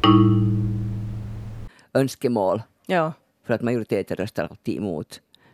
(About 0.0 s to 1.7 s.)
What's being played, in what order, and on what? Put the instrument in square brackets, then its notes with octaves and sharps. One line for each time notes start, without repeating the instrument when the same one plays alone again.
[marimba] A2 G3 D#4 E4 C#6